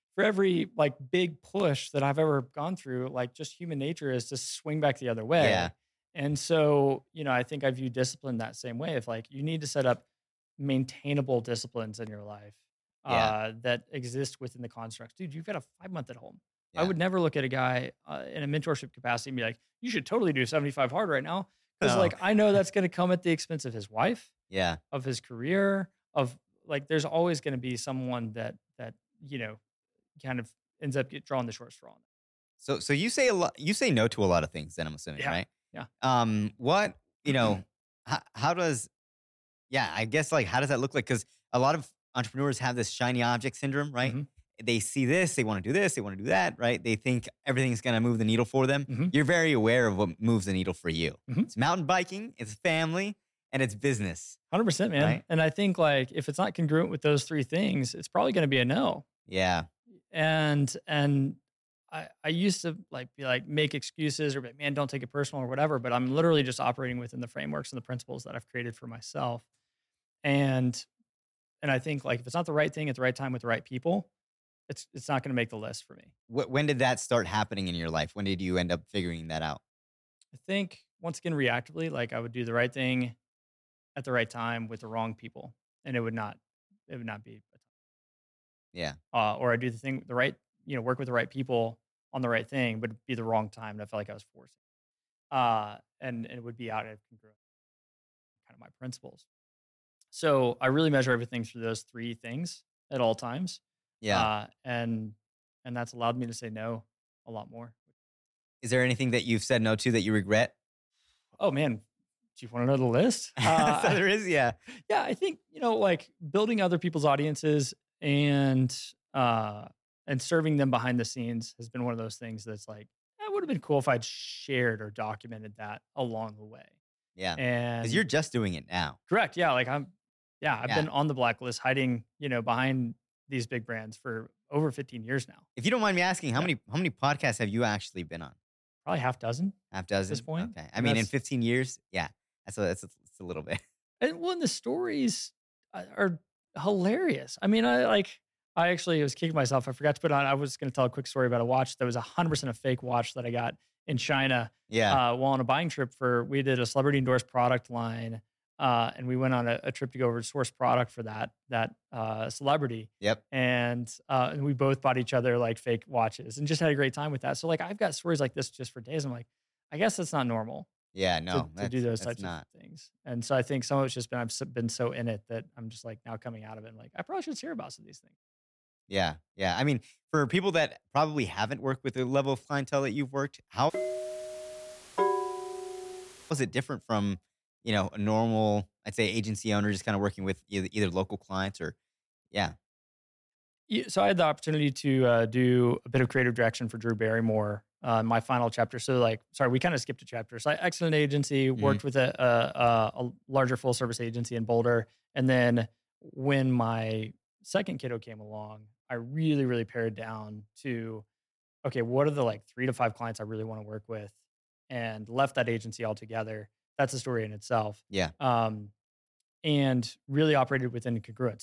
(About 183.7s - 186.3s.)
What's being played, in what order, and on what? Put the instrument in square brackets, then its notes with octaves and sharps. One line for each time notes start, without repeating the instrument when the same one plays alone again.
[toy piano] F#4 [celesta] D#5
[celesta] F#4 F#5 [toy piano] G4 D5 B5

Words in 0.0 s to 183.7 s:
for every like big push that I've ever gone through, like just human nature is to swing back the other way. Yeah. And so, you know, I think I view discipline that same way. If like you need to set up maintainable disciplines in your life uh, that exist within the constructs. Dude, you've got a five month at home. I would never look at a guy uh, in a mentorship capacity and be like, you should totally do 75 hard right now. Because No. like I know that's going to come at the expense of his wife yeah, of his career of like there's always going to be someone that that you know kind of ends up get drawing the short straw on. So so you say a lot you say no to a lot of things then I'm assuming, Yeah, right? yeah. Um what, you know, how, how does yeah, I guess like how does that look like cuz a lot of entrepreneurs have this shiny object syndrome, right? Mhm. They see this, they want to do this, they want to do that, right? They think everything's going to move the needle for them. Mhm. You're very aware of what moves the needle for you. Mhm. It's mountain biking, it's family, and it's business. 100% man Right. and i think like if it's not congruent with those three things it's probably going to be a no Yeah. and and I, I used to like be like make excuses or like, man don't take it personal or whatever but i'm literally just operating within the frameworks and the principles that i've created for myself and and i think like if it's not the right thing at the right time with the right people it's it's not going to make the list for me when did that start happening in your life? When did you end up figuring that out? I think once again, reactively, like I would do the right thing at the right time with the wrong people, and it would not, it would not be, a time. Yeah. uh, or I do the thing, the right, you know, work with the right people on the right thing, but it'd be the wrong time, and I felt like I was forcing, uh, and, and it would be out of congruent, kind of my principles. So I really measure everything through those three things at all times, Yeah. uh, and and that's allowed me to say no a lot more. Is there anything that you've said no to that you regret? Oh man, do you want to know the list? so Uh, there is, yeah. yeah i think you know like building other people's audiences and uh and serving them behind the scenes has been one of those things that's like it would have been cool if i'd shared or documented that along the way Yeah. and Because you're just doing it now. correct yeah like i'm yeah i've Yeah. been on the blacklist hiding you know behind these big brands for over 15 years now If you don't mind me asking, how Yeah. many how many podcasts have you actually been on? probably half dozen Half dozen. At this point, Okay. I and mean, in 15 years, yeah, that's a, that's a, that's a little bit. and one the stories uh, are hilarious. I mean, I like. I actually was kicking myself. I forgot to put on. I was going to tell a quick story about a watch that was hundred percent a fake watch that I got in China Yeah. uh, while on a buying trip for. We did a celebrity endorsed product line, uh, and we went on a, a trip to go over to source product for that that uh, celebrity, yep. and uh, and we both bought each other like fake watches and just had a great time with that. So like I've got stories like this just for days. I'm like, I guess that's not normal Yeah. No. to, to do those types not. of things. And so I think some of it's just been I've been so in it that I'm just like now coming out of it. and like I probably should share about some of these things. Yeah. Yeah. I mean, for people that probably haven't worked with the level of clientele that you've worked, how